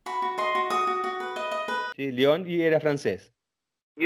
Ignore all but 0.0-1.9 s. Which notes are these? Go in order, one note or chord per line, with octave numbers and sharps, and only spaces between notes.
F#4 B5
F#4
D#5 C6
F#4
F#4 D#6
F#4
F#4
B4
D#5
D#5
B4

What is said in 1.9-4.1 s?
sí, León y era francés. ¿Y